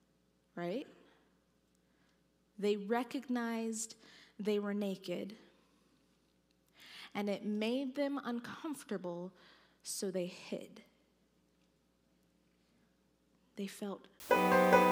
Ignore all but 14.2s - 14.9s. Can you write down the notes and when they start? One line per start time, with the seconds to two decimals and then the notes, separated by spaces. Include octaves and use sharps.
14.31 F#3 B3 D#4 G4 B4
14.52 C5
14.73 B4